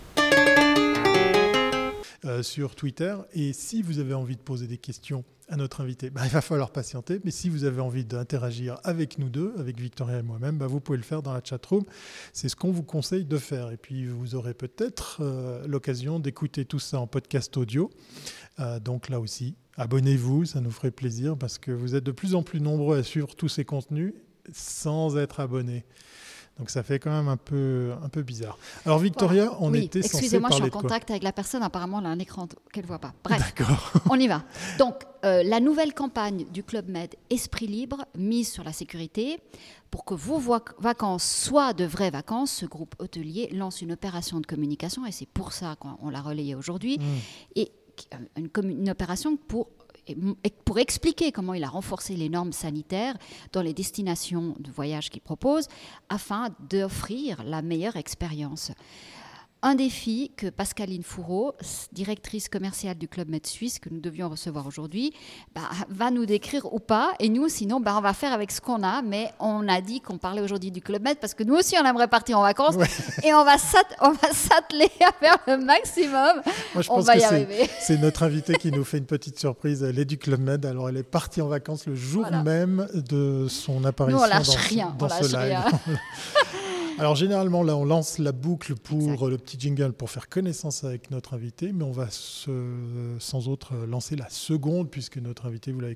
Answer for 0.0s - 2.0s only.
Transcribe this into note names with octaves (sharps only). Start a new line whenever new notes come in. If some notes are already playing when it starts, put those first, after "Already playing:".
D4 D5
C#5
D4
C#5
D4 D5
D4 G#4
A#2
G4
F#3
G#3 G#4
C4
C4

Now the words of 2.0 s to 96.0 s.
euh, sur Twitter. Et si vous avez envie de poser des questions à notre invité, bah, il va falloir patienter. Mais si vous avez envie d'interagir avec nous deux, avec Victoria et moi-même, bah, vous pouvez le faire dans la chat room. C'est ce qu'on vous conseille de faire. Et puis vous aurez peut-être euh, l'occasion d'écouter tout ça en podcast audio. Euh, donc là aussi, abonnez-vous, ça nous ferait plaisir parce que vous êtes de plus en plus nombreux à suivre tous ces contenus sans être abonnés. Donc ça fait quand même un peu, un peu bizarre. Alors Victoria, on était censé Excusez-moi, je suis en contact avec la personne. Apparemment, elle a un écran qu'elle ne voit pas. Bref, on y va. Donc, euh, la nouvelle campagne du Club Med Esprit Libre, mise sur la sécurité, pour que vos vacances soient de vraies vacances, ce groupe hôtelier lance une opération de communication, et c'est pour ça qu'on l'a relayé aujourd'hui, mmh. et une, une opération pour pour expliquer comment il a renforcé les normes sanitaires dans les destinations de voyage qu'il propose afin d'offrir la meilleure expérience un défi que Pascaline Fourreau, directrice commerciale du Club Med Suisse, que nous devions recevoir aujourd'hui, bah, va nous décrire ou pas. Et nous, sinon, bah, on va faire avec ce qu'on a. Mais on a dit qu'on parlait aujourd'hui du Club Med parce que nous aussi, on aimerait partir en vacances. Et on va s'atteler à faire le maximum. Moi, je pense que c'est notre invité qui nous fait une petite surprise. Elle est du Club Med. Alors, elle est partie en vacances le jour même de son apparition nous, on lâche dans, rien. dans on lâche ce live. Rien. Alors généralement là on lance la boucle pour le petit jingle pour faire connaissance avec notre invité, mais on va sans autre lancer la seconde puisque notre invité, vous l'avez